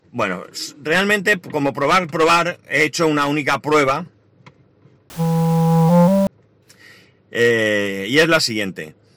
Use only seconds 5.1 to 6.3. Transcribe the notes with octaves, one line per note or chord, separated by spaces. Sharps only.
E3
F3
G3